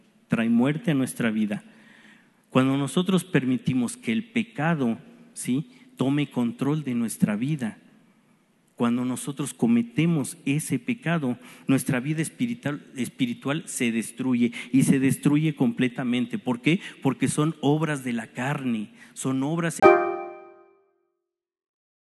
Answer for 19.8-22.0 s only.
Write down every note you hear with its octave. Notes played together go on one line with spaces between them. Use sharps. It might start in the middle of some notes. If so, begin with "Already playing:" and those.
F4 G4 D#5 G5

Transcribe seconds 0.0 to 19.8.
trae muerte a nuestra vida. Cuando nosotros permitimos que el pecado, ¿sí? tome control de nuestra vida, cuando nosotros cometemos ese pecado, nuestra vida espiritual, espiritual, se destruye y se destruye completamente. ¿Por qué? Porque son obras de la carne, son obras